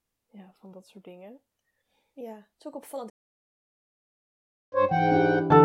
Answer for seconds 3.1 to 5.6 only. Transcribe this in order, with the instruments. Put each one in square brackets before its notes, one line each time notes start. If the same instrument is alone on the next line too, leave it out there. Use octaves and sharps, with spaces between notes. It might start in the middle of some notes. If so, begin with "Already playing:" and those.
[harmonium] G2 C5 C#5
[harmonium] G#2 F#5 G5 [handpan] E3
[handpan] D4 E4 G4
[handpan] D3 E3 D4 [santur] A4 F#5 A5